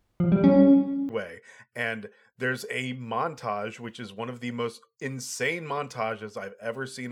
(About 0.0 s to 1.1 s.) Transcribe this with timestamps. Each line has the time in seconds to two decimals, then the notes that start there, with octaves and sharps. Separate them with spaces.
0.20 F3
0.32 G3
0.44 C#4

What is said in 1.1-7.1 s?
way. And there's a montage, which is one of the most insane montages I've ever seen